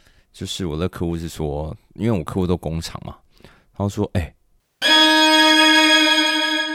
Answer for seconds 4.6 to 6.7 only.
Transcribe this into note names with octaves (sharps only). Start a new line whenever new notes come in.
D#4 G#6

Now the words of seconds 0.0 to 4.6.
就是我的客户是说，因为我客户都工厂嘛，他说：“哎。”